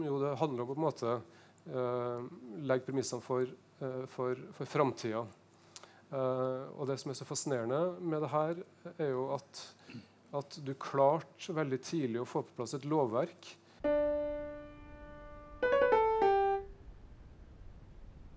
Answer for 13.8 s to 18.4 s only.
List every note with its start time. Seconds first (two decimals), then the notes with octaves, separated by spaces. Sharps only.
13.84 D4
15.63 B4
15.72 C#5
15.81 B4
15.92 A4
16.22 G4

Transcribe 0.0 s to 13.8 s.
Jo, det handler om å på en måte eh, legge premissene for, eh, for, for framtida. Eh, og det som er så fascinerende med det her, er jo at, at du klarte veldig tidlig å få på plass et lovverk